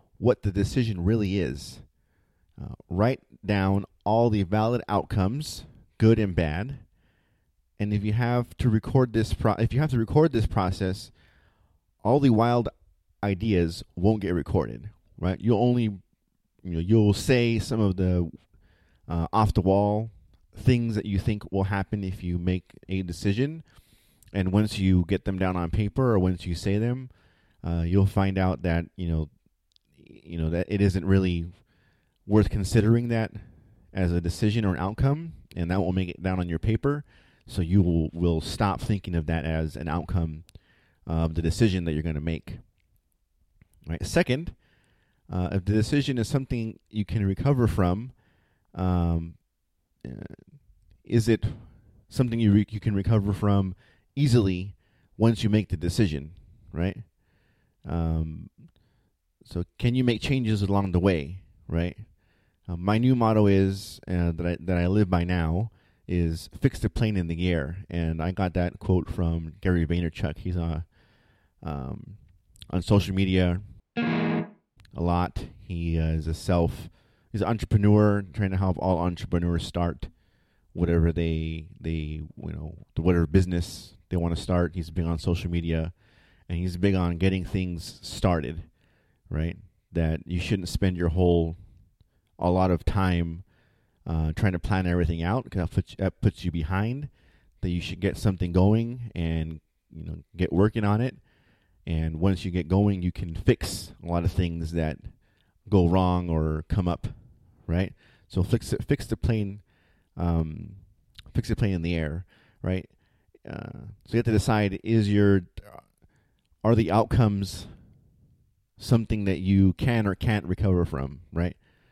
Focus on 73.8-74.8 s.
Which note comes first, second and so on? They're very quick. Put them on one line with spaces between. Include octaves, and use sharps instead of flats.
A#3 D#3 E3 G#3